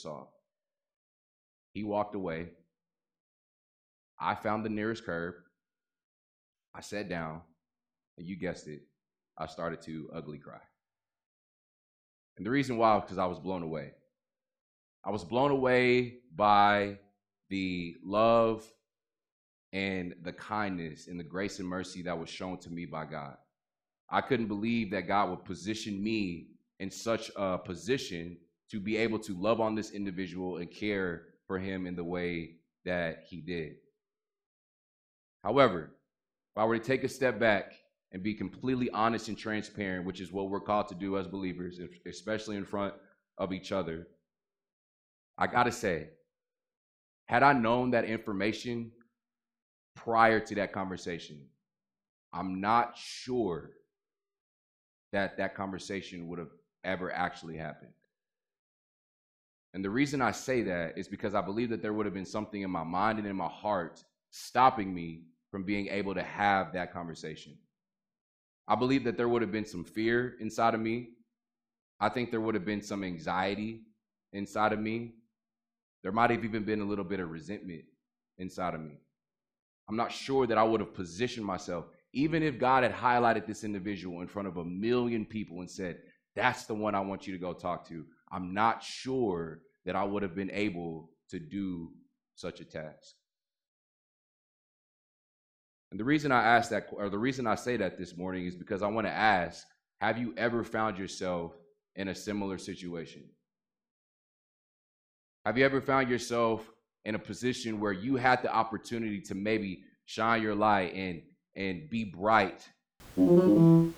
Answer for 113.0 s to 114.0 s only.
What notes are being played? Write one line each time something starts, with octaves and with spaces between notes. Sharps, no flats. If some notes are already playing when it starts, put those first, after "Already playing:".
F#2
F3
F#3
G#2
E3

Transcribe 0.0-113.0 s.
saw. He walked away. I found the nearest curb. I sat down, and you guessed it, I started to ugly cry. And the reason why because I was blown away. I was blown away by the love and the kindness and the grace and mercy that was shown to me by God. I couldn't believe that God would position me in such a position to be able to love on this individual and care for him in the way that he did. However, if I were to take a step back and be completely honest and transparent, which is what we're called to do as believers, especially in front of each other, I got to say, had I known that information prior to that conversation, I'm not sure that that conversation would have ever actually happened. And the reason I say that is because I believe that there would have been something in my mind and in my heart stopping me from being able to have that conversation. I believe that there would have been some fear inside of me. I think there would have been some anxiety inside of me. There might have even been a little bit of resentment inside of me. I'm not sure that I would have positioned myself, even if God had highlighted this individual in front of a million people and said, That's the one I want you to go talk to. I'm not sure that I would have been able to do such a task. And the reason I ask that, or the reason I say that this morning is because I want to ask Have you ever found yourself in a similar situation? Have you ever found yourself in a position where you had the opportunity to maybe shine your light and, and be bright